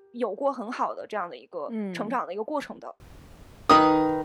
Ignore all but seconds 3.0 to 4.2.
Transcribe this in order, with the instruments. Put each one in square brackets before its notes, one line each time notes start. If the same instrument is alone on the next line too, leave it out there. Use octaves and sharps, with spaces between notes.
[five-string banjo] D#3 D#4 B4 [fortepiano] D#6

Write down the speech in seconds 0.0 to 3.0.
有过很好的这样的一个嗯成长的一个过程的。